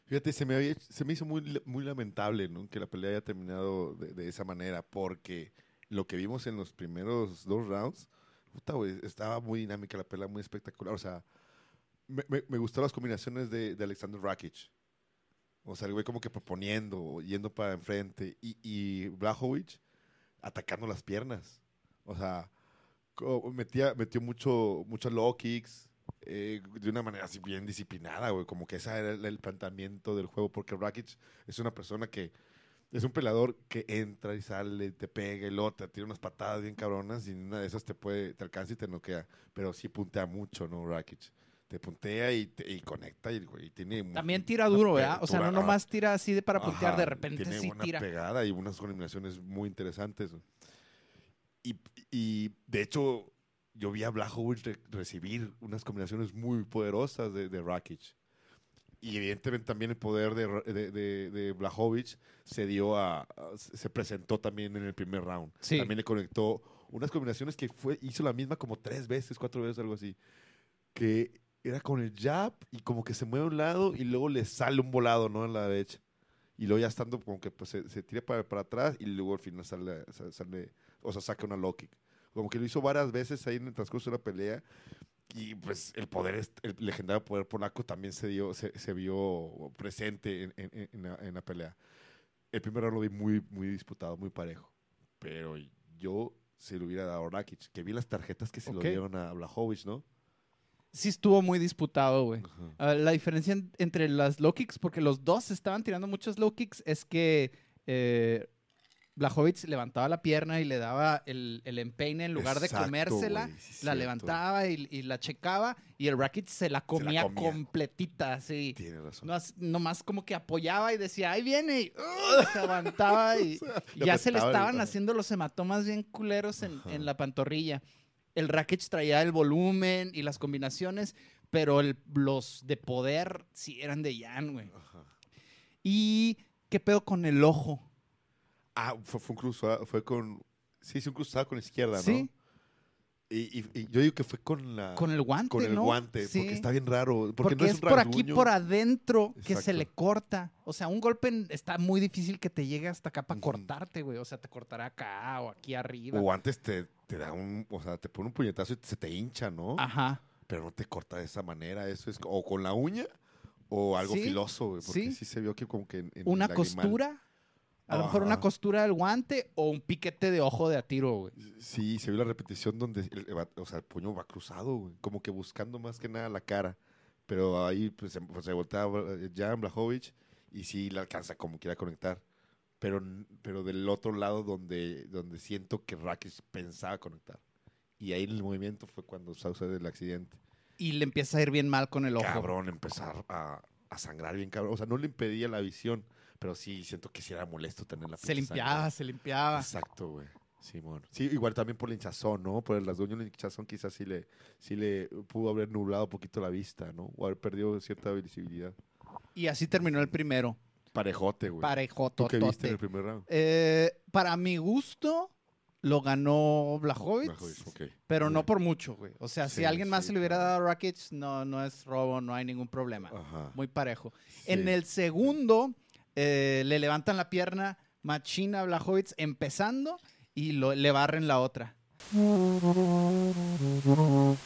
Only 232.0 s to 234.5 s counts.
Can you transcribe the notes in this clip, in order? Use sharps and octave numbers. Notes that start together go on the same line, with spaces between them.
G#3
F#3
F3
F#3
F3
F#3
F3
C#3
C#3
D#3
C#3